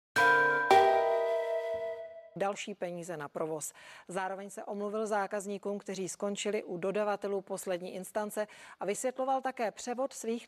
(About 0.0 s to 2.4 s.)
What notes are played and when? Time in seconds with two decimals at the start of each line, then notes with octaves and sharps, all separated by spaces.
0.16 D3 C4 A#4 F5 B5 G6
0.71 G4 A#4 B4 D#5 E5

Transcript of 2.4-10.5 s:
další peníze na provoz. Zároveň se omluvil zákazníkům, kteří skončili u dodavatelů poslední instance a vysvětloval také převod svých